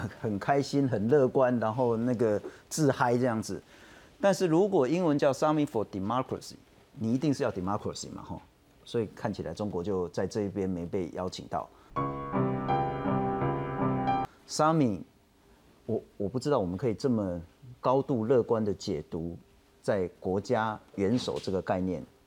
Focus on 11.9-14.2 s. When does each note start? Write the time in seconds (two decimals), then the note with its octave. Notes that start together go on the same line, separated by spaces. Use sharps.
11.96 C#2 C#6
12.33 C3 G3
12.68 C#2 G5
13.05 C3 G3
13.41 C#2
13.78 C3 G3
14.07 G5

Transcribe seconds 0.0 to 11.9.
很开心、很乐观，然后那个自嗨这样子。但是如果英文叫 Summit for Democracy，你一定是要 Democracy 嘛，哈。所以看起来中国就在这一边没被邀请到